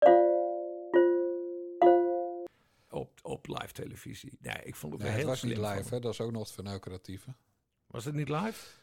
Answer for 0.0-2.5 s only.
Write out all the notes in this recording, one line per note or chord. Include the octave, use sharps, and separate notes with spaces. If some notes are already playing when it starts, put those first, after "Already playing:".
D5
F4 C5 F5
F4 C5
F4 C5 F5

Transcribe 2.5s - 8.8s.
op, op live televisie. Nee, ik vond het Nee, wel het heel was niet live, hè? Dat is ook nog het verneukeratieve. Was het niet live?